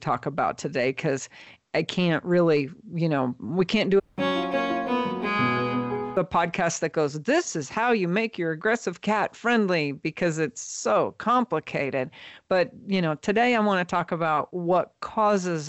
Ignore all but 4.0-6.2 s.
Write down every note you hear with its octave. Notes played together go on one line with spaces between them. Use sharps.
F#3 C#4
F4
A#3 C#4
F4
A#3 B3
F#3
G#3 G#4
B2
B3
B3
G#4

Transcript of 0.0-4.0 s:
talk about today because I can't really, you know, we can't do